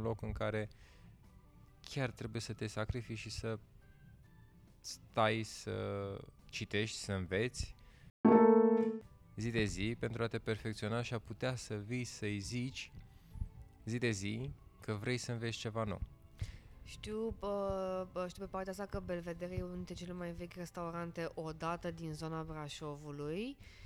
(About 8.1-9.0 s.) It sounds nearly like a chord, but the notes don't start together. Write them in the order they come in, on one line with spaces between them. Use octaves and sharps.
A3 A#3 A4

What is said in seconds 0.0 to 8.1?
loc în care chiar trebuie să te sacrifici și să stai să citești, să înveți